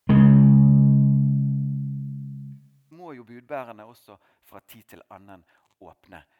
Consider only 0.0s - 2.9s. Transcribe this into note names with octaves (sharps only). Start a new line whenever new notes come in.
C#3 G#3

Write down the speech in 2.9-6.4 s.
må jo budbærerne også fra tid til annen åpne